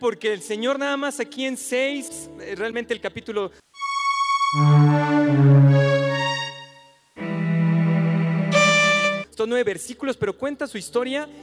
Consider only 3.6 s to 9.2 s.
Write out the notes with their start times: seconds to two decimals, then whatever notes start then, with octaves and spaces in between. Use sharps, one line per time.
3.72 C#6
4.52 D3
4.85 D4
5.25 C#3
5.64 C#5
6.06 A#5
7.16 E3 G3 G#3
8.53 D5